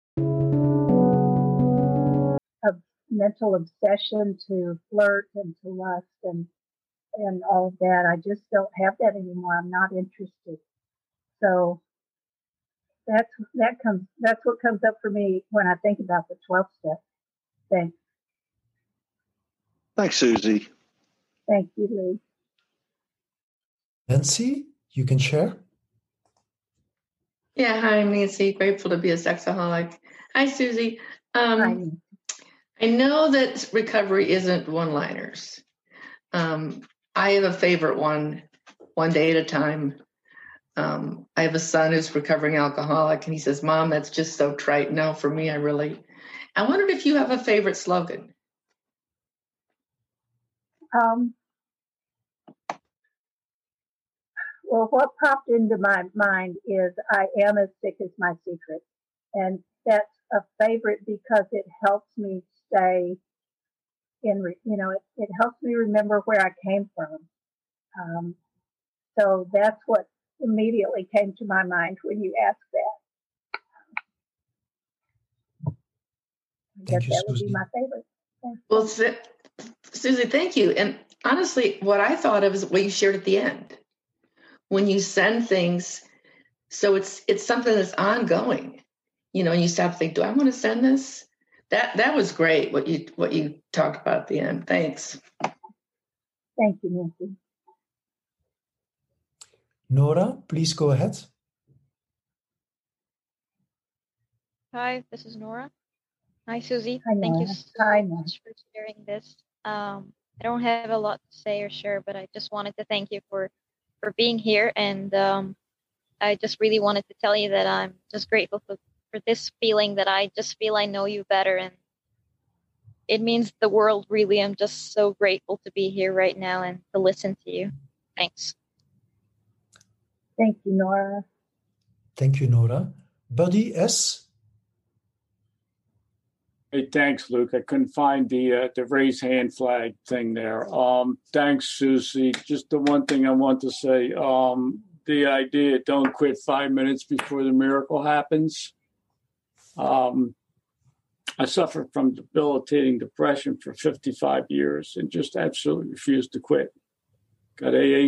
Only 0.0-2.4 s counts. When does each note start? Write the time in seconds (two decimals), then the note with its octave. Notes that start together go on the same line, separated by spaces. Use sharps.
0.17 C#3 E4
0.40 C#3
0.53 D4
0.64 C#3
0.88 F#3 B3
1.13 C#3
1.36 C#3
1.59 C#3 B3
1.78 C#4
1.83 C#3
1.96 D4
2.07 C#3
2.14 C#4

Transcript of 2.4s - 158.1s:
mental obsession to flirt and to lust and and all of that. I just don't have that anymore. I'm not interested. So that's that comes that's what comes up for me when I think about the 12 step. Thanks. Thanks, Susie. Thank you, Lee. Nancy, you can share. Yeah, hi, I'm Nancy. Grateful to be a sexaholic. Hi, Susie. Um, hi. I know that recovery isn't one liners. Um, I have a favorite one, one day at a time. Um, I have a son who's recovering alcoholic, and he says, Mom, that's just so trite. No, for me, I really. I wondered if you have a favorite slogan. Um, well, what popped into my mind is I am as sick as my secret. And that's a favorite because it helps me stay in, you know, it, it helps me remember where I came from. Um, so that's what immediately came to my mind when you asked that. I Thank guess you, that would be my favorite. Yeah. Well, Su- Susie, thank you. And honestly, what I thought of is what you shared at the end. When you send things, so it's it's something that's ongoing. You know, and you stop to think, do I want to send this? That that was great. What you what you talked about at the end. Thanks. Thank you, Nancy. Nora, please go ahead. Hi, this is Nora. Hi, Susie. Hi, Thank Nora. you so Hi, much for sharing this. Um, I don't have a lot to say or share, but I just wanted to thank you for for being here, and um, I just really wanted to tell you that I'm just grateful for, for this feeling that I just feel I know you better, and it means the world. Really, I'm just so grateful to be here right now and to listen to you. Thanks. Thank you, Nora. Thank you, Nora. Buddy S. Hey, thanks, Luke. I couldn't find the uh, the raise hand flag thing there. Um, thanks, Susie. Just the one thing I want to say: um, the idea "don't quit five minutes before the miracle happens." Um, I suffered from debilitating depression for 55 years and just absolutely refused to quit. Got AA